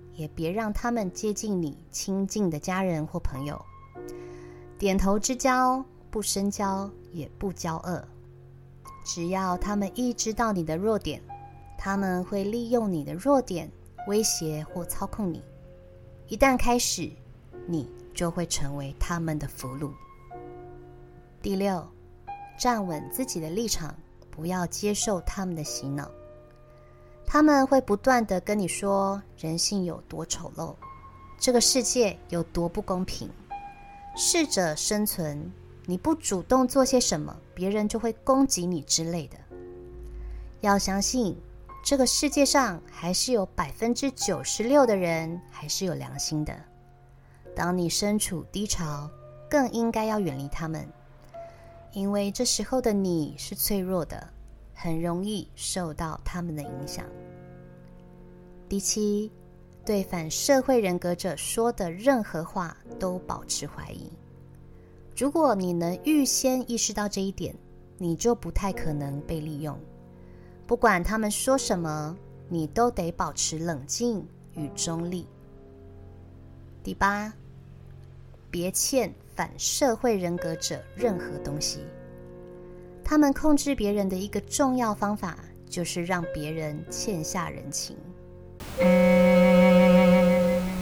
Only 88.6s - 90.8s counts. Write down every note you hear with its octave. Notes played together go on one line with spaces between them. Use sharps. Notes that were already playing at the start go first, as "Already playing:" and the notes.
F#3 C5